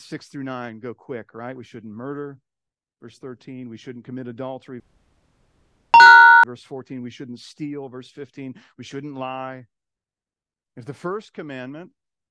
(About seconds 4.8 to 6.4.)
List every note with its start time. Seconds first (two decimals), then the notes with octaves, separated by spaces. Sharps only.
5.94 A#5
6.00 F#6
6.06 F6